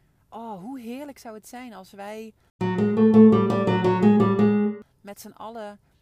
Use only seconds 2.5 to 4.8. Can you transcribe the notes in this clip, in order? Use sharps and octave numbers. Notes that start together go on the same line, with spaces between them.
F#3
G#3
A3
A3
G3
G3
F#3
F#3
G#3
G3
G#3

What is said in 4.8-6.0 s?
met z'n allen